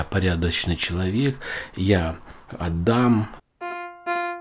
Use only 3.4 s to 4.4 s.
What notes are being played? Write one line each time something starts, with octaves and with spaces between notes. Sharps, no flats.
F4
F4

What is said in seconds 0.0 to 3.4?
порядочный человек, я отдам,